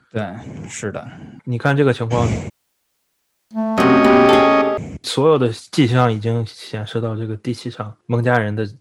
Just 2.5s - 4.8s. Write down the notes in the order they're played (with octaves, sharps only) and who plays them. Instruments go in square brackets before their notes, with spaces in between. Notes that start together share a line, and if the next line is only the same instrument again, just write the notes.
[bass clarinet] A3
[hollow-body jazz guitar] F#2 C3 [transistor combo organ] C#4 D#5
[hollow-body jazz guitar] B2 [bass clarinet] G4
[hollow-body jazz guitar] G#4 A4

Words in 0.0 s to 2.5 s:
对，是的。你看这个情况，